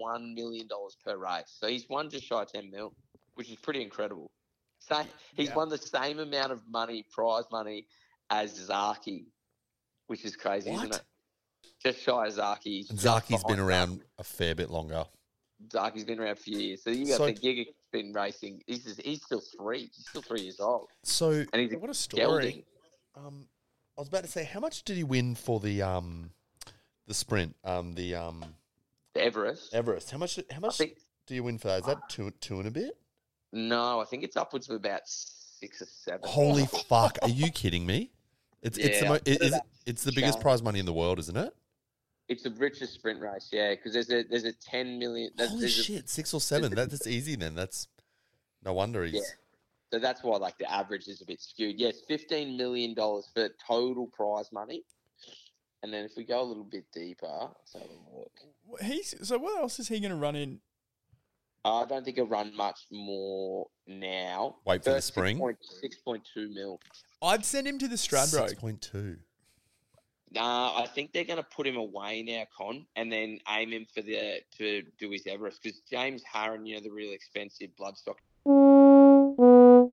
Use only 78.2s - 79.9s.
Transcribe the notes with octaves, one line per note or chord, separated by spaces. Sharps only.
C#4
B3